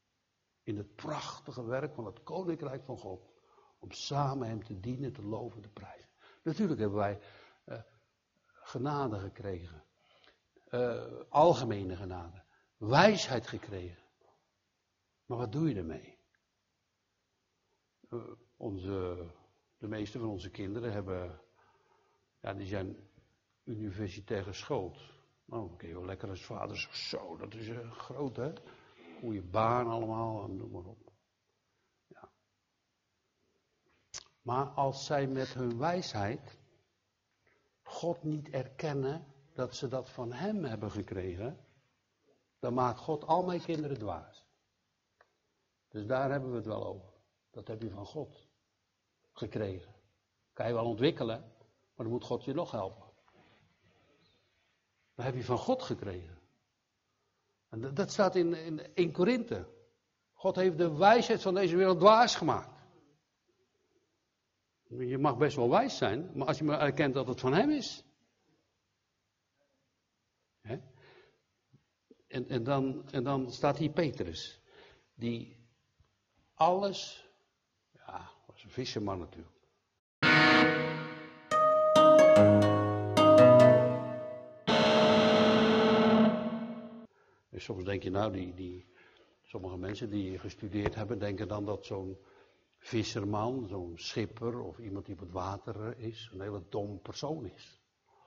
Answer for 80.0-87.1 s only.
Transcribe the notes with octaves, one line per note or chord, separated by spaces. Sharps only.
D#3 B3
D#5
D#4
C#5
G#2
F#4
D#4
B2
A3
A3 A#3 A4 B4 C#5 D#5